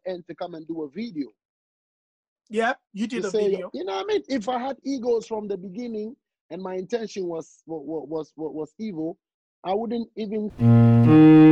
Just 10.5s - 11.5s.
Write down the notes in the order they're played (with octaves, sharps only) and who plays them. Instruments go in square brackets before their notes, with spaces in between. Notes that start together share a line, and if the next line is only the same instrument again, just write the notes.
[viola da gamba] A#2
D#3